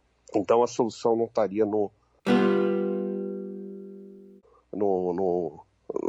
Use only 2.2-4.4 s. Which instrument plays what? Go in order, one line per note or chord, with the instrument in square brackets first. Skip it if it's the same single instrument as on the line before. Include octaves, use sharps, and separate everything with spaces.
[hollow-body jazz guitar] G3 B3 F4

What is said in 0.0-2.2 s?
Então a solução não estaria no,